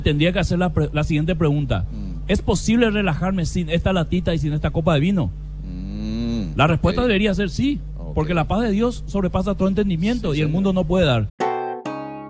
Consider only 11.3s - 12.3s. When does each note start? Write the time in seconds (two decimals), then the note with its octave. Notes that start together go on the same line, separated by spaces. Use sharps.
11.40 B2 B3 F#4 A4 C5 G5
11.86 C#2 C#4 D#4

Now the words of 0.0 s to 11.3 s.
tendría que hacer la, pre- la siguiente pregunta. Mm. ¿Es posible relajarme sin esta latita y sin esta copa de vino? hmm, La respuesta debería ser sí, porque la paz de Dios sobrepasa todo entendimiento Sí, y el mundo no puede dar.